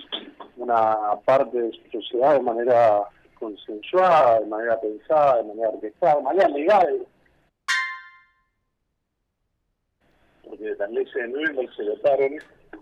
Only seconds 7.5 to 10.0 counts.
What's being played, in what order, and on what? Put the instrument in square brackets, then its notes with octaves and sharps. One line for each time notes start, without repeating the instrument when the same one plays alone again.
[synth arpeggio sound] C6 F6 G6 A6 A#6 C7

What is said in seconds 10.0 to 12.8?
porque las leyes de Nuremberg se votaron